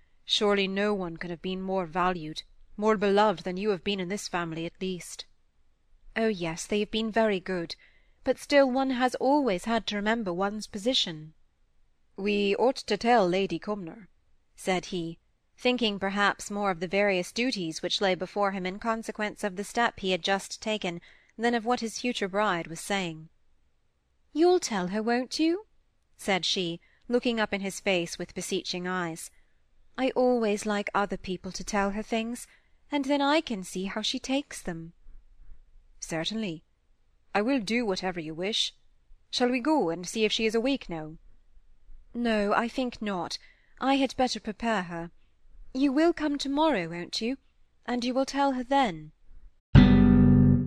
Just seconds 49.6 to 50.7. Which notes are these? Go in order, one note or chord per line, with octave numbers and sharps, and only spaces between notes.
F#1 C#3 G3 B3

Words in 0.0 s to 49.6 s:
surely no one can have been more valued, more beloved than you have been in this family, at least. Oh yes, they have been very good, but still one has always had to remember one's position. We ought to tell Lady Cumnor, said he, thinking perhaps more of the various duties which lay before him in consequence of the step he had just taken than of what his future bride was saying. You'll tell her, won't you? said she, looking up in his face with beseeching eyes. I always like other people to tell her things, and then I can see how she takes them. Certainly. I will do whatever you wish. Shall we go and see if she is awake now? No, I think not. I had better prepare her. You will come to-morrow, won't you? And you will tell her then?